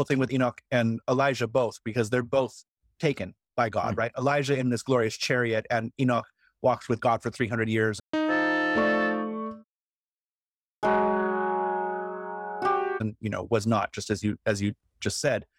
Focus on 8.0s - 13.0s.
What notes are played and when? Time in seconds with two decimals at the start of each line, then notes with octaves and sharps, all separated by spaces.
8.13 D#4
8.29 F3 A4
8.75 A3 D5 C#6
10.83 F#3 G#3
12.62 F#4 G4